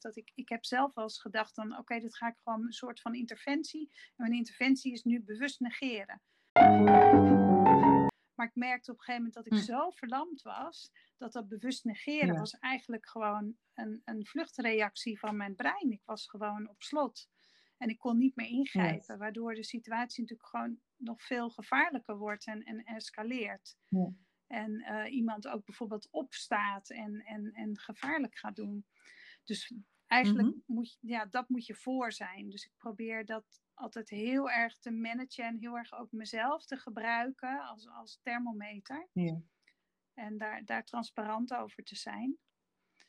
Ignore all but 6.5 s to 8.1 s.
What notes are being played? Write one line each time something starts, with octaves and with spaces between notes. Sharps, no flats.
F5
G#2 F#5
G#3
G5
G#3 F#5
G5
G2
G2
F#3
C#2 A5
C#2 A#5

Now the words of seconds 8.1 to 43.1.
Maar ik merkte op een gegeven moment dat ik Hm. zo verlamd was, dat dat bewust negeren Ja. was eigenlijk gewoon een, een vluchtreactie van mijn brein. Ik was gewoon op slot. En ik kon niet meer ingrijpen, waardoor de situatie natuurlijk gewoon nog veel gevaarlijker wordt en, en escaleert. Ja. En eh, iemand ook bijvoorbeeld opstaat en, en, en gevaarlijk gaat doen. Dus eigenlijk Mhm. moet je, ja, dat moet je voor zijn. Dus ik probeer dat altijd heel erg te managen en heel erg ook mezelf te gebruiken als, als thermometer. Ja. En daar, daar transparant over te zijn.